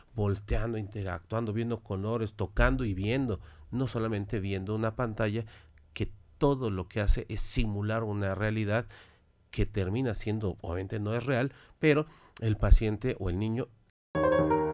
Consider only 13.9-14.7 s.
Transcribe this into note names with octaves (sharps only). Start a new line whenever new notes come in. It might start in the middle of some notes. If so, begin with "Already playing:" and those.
D#2 C#5
C5
C#5
D#2
A#4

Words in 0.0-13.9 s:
volteando, interactuando, viendo colores, tocando y viendo. No solamente viendo una pantalla que todo lo que hace es simular una realidad que termina siendo, obviamente no es real, pero el paciente o el niño